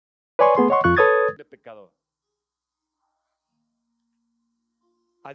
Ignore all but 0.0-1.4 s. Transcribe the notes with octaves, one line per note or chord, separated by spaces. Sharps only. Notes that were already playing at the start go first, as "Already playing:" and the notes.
B4 C#5 D5 G#5 C6 C#6
A3 B3 G#4 C6
C#5 D#5 F#5 C6 C#6
F2 F4 C#6 F#6
A4 B4 C#5 D#6 G#6 A6